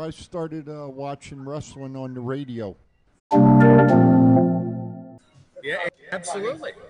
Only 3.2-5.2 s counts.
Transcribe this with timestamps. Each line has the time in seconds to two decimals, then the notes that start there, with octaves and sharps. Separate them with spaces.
3.32 C3 G3 A#3 D4
3.61 A#4 D5
3.90 A#2 F3 A3 C4